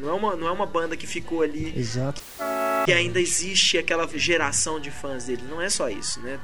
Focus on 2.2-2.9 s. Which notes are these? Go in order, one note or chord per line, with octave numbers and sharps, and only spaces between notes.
A3 C#4 F#4 E5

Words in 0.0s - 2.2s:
Não é uma, não é uma banda que ficou ali, Exatamente.